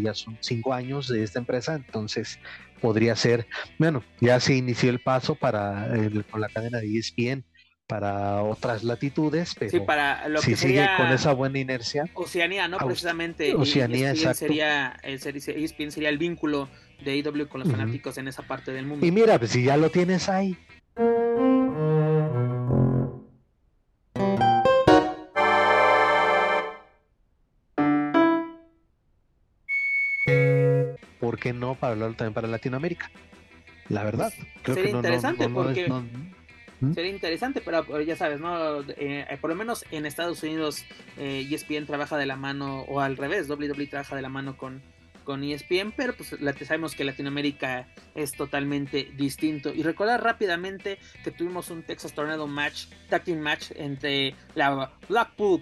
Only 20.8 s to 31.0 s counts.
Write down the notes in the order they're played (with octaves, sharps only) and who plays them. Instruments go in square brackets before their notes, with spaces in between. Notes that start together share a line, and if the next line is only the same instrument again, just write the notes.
[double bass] A#3
C4
D#3
B2
F1
[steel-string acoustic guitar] B2 G3
A#2 G5
C5
D#4 F4 F#4 A#4 C#5
[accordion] G#2 F#3 A4 D5 G5 C6
[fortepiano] D3
E4
[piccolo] C#7
[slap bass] C#3 [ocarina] B4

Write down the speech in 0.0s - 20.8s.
ya son cinco años de esta empresa, entonces podría ser, bueno, ya se inició el paso para el, con la cadena de E ESPN, para otras latitudes, pero sí, para lo si que sigue sería con esa buena inercia. Oceanía, ¿no? Precisamente. Oceanía, ESPN exacto. Sería, ESPN sería el vínculo de AEW con los fanáticos en esa parte del mundo. Y mira, pues si ya lo tienes ahí,